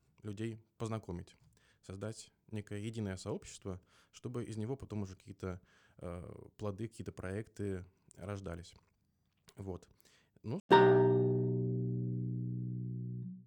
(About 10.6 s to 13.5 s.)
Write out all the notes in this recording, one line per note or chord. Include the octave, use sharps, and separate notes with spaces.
B1 G4 A#5